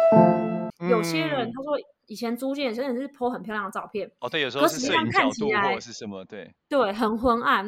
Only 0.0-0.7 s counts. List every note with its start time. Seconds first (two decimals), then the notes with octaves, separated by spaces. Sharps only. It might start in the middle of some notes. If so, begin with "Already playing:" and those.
Already playing: E5
0.12 F3 A3